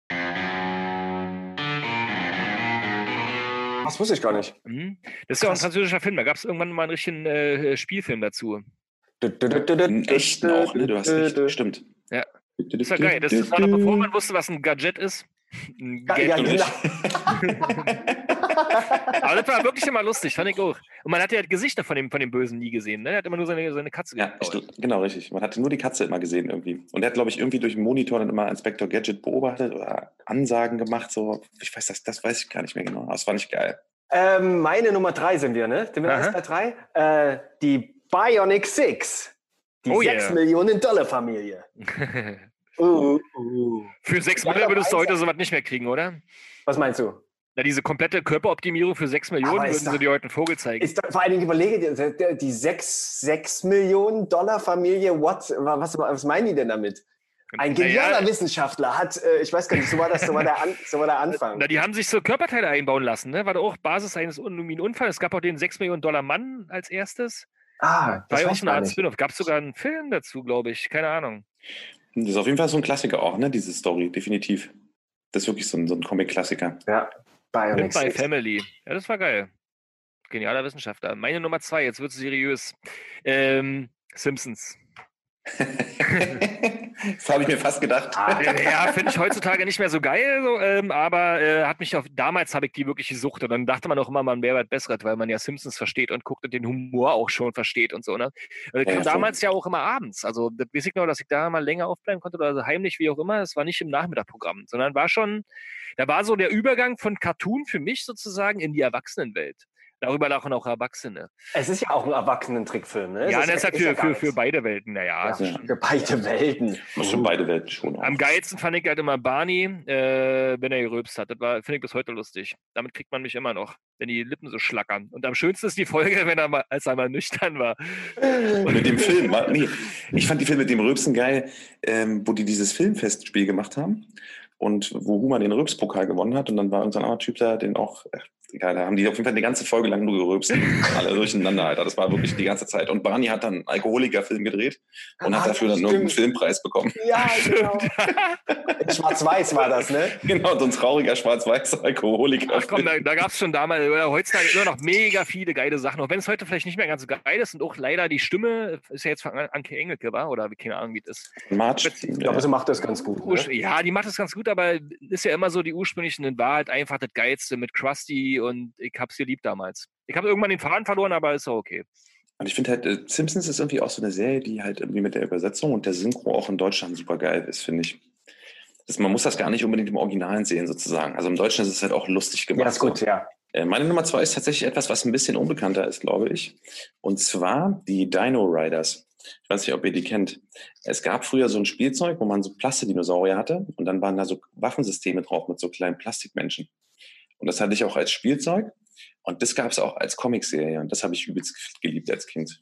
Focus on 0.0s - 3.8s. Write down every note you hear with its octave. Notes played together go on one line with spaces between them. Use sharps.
F2
F#2
D3
A#2
G#2
F#2
F2
F#2
A#2
G#2
A#2
G#2
B2
A#2
B2